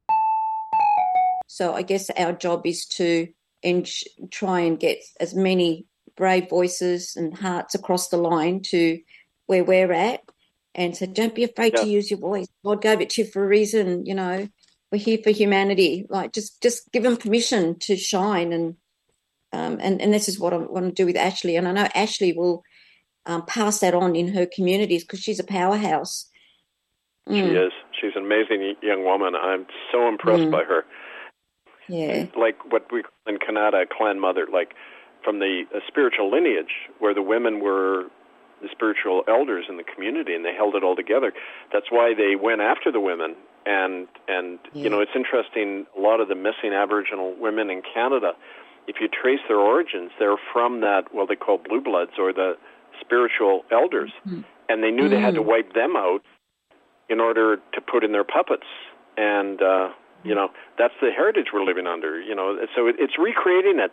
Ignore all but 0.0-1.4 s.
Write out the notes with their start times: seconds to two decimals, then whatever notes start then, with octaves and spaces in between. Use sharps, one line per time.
0.09 A5
0.73 A5
0.80 G#5
0.97 F#5
1.15 F#5